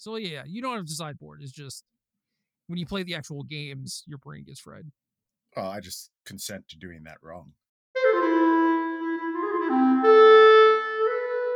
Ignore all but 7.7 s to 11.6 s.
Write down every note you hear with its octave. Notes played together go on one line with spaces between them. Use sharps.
C5
A4
F4
E4
E4
E4
F4
G#4
F4
E4
C4
A4
A4
B4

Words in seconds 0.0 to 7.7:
So, yeah, you don't have to sideboard. It's just when you play the actual games, your brain gets fried. Well, I just consent to doing that wrong.